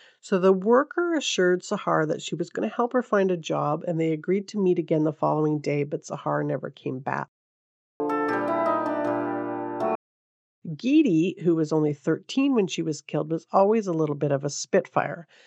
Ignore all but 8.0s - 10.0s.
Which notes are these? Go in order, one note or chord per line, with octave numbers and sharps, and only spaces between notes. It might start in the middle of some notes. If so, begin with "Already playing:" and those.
Already playing: D3 F3
A4
A#2 G3 G4
E4
D#4
D4
A#2 G3
F#3 A3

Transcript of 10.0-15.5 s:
Geeti, who was only 13 when she was killed, was always a little bit of a spitfire.